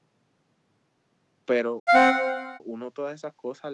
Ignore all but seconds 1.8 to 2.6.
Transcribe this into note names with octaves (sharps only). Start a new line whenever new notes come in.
F5
C4 F#5